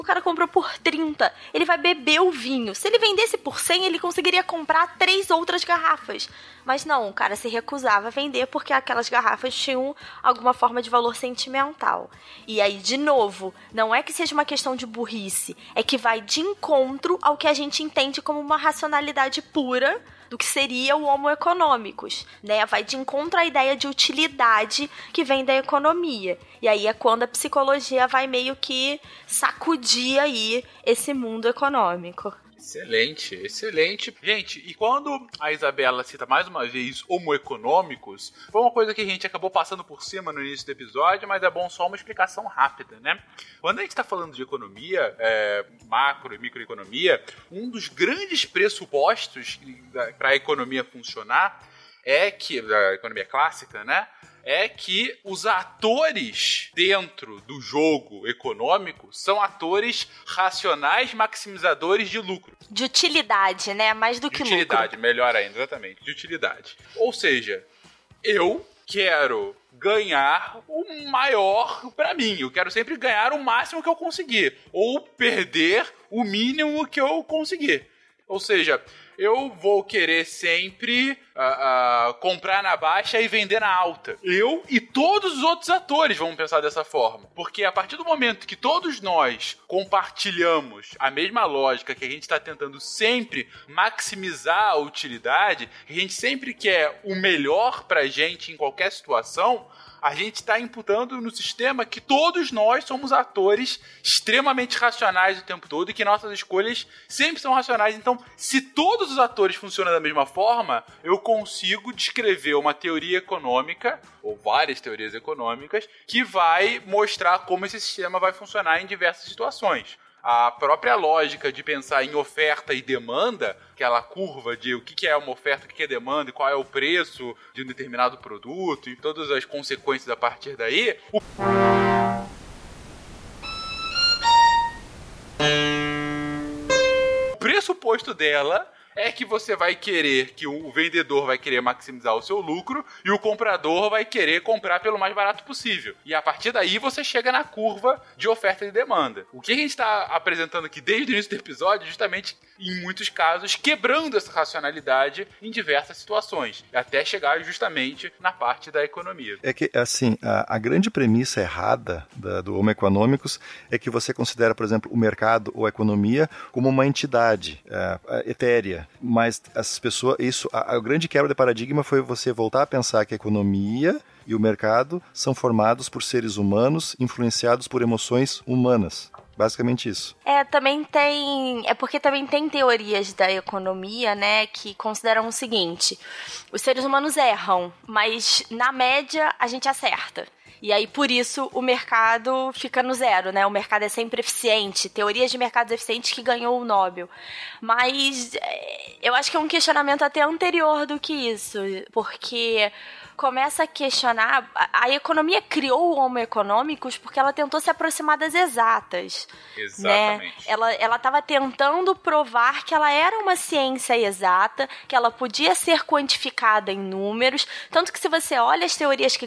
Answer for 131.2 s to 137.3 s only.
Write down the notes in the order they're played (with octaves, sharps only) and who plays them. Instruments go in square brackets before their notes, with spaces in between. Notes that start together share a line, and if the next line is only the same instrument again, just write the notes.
[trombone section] A#2 G3
[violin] E6
F6
A#5 A#6
[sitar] D3
C5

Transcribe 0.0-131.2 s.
cara comprou por 30, ele vai beber o vinho. Se ele vendesse por 100, ele conseguiria comprar três outras garrafas. Mas não, o cara se recusava a vender porque aquelas garrafas tinham alguma forma de valor sentimental. E aí, de novo, não é que seja uma questão de burrice, é que vai de encontro ao que a gente entende como uma racionalidade pura do que seria o Homo econômicos, né? Vai de encontro à ideia de utilidade que vem da economia. E aí é quando a psicologia vai meio que sacudir aí esse mundo econômico. Excelente, excelente. Gente, e quando a Isabela cita mais uma vez homo econômicos, foi uma coisa que a gente acabou passando por cima no início do episódio, mas é bom só uma explicação rápida, né? Quando a gente está falando de economia, é, macro e microeconomia, um dos grandes pressupostos para a economia funcionar é que, da economia clássica, né? É que os atores dentro do jogo econômico são atores racionais maximizadores de lucro. De utilidade, né? Mais do De que utilidade, lucro. melhor ainda, exatamente, de utilidade. Ou seja, eu quero ganhar o maior pra mim. Eu quero sempre ganhar o máximo que eu conseguir ou perder o mínimo que eu conseguir. Ou seja, eu vou querer sempre ah, ah, comprar na baixa e vender na alta. Eu e todos os outros atores vão pensar dessa forma. Porque a partir do momento que todos nós compartilhamos a mesma lógica, que a gente está tentando sempre maximizar a utilidade, a gente sempre quer o melhor pra gente em qualquer situação, a gente está imputando no sistema que todos nós somos atores extremamente racionais o tempo todo e que nossas escolhas sempre são racionais. Então, se todos os atores funcionam da mesma forma, eu consigo descrever uma teoria econômica, ou várias teorias econômicas, que vai mostrar como esse sistema vai funcionar em diversas situações. A própria lógica de pensar em oferta e demanda, aquela curva de o que é uma oferta, o que é demanda e qual é o preço de um determinado produto e todas as consequências a partir daí, o